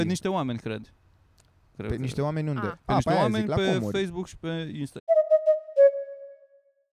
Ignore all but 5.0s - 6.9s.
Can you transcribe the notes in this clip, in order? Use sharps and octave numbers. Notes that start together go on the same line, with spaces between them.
E5
D#5
D#5
D#5
C#5